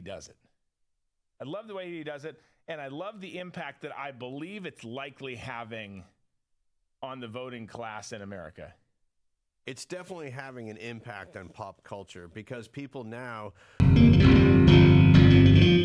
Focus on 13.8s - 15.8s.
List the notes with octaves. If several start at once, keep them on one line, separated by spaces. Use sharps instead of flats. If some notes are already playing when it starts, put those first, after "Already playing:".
Already playing: G1 F2 C3
A#3
F3
G1 F2 C3 G3
A#3
G3
G1 F2 C3 F3
G1 F2 C3 G3
F3
F3
D#3
F3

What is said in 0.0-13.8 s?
does it. I love the way he does it, and I love the impact that I believe it's likely having on the voting class in America. It's definitely having an impact on pop culture because people now